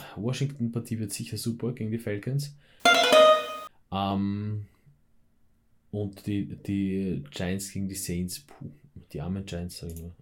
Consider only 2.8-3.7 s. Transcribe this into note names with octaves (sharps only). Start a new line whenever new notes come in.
F5
E5
B4
D#5